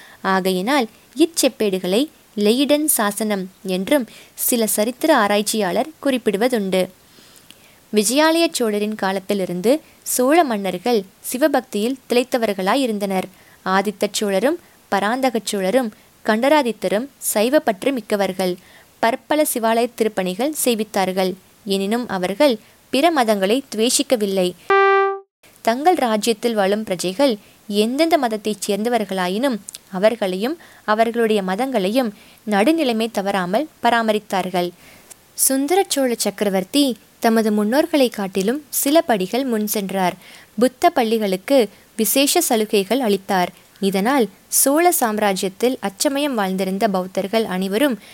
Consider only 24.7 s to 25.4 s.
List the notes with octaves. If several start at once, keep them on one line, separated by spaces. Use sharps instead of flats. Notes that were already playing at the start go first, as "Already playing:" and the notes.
Already playing: G4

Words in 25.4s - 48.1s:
தங்கள் ராஜ்யத்தில் வாழும் பிரஜைகள் எந்தெந்த மதத்தைச் சேர்ந்தவர்களாயினும் அவர்களையும் அவர்களுடைய மதங்களையும் நடுநிலைமை தவறாமல் பராமரித்தார்கள். சுந்தர சோழ சக்கரவர்த்தி தமது முன்னோர்களை காட்டிலும் சில படிகள் முன் சென்றார். புத்த பள்ளிகளுக்கு விசேஷ சலுகைகள் அளித்தார். இதனால் சோழ சாம்ராஜ்யத்தில் அச்சமயம் வாழ்ந்திருந்த பௌத்தர்கள் அனைவரும்